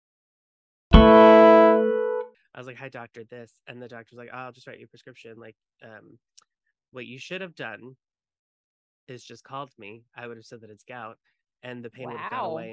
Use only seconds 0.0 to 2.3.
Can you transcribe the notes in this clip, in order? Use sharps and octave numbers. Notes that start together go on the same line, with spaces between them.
A3 E4 A4 B4 C#6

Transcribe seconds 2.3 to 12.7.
I was like, hi doctor, this. And the doctor was like, oh, I'll just write you a prescription. Like, um, what you should have done is just called me. I would have said that it's gout and the pain would have gone away.